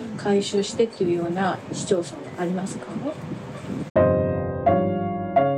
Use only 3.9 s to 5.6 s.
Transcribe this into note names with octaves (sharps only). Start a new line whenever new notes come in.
G1 F2 C3 C5 D#5
G#1 G2 F3 C#5 F5
C#3 C#5 F5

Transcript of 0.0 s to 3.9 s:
回収してっていうような市町村はありますか？